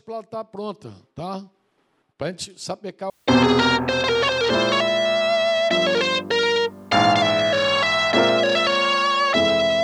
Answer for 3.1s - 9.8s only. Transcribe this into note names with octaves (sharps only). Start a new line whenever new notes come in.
E1 E2 C3 C5
G#4
A#4
C5
C5
A#4
C#5
C5
A#4
A#2 G#3 E4 C5
C#5
E5
G1 G2 F3 E5
C#5
A#4
C5
A#4
A#1 G#2 E3 F5
F5
E5
C#5
E5
A#2 G#3 C4 F4 A#4 E5
C#5
E5
C#5
F1 F2 E3 G#3 E4 E5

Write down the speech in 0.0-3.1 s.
para ela estar tá pronta, tá? Para a gente sapecar